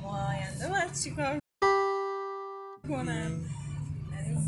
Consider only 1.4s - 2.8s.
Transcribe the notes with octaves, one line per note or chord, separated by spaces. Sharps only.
G4 B5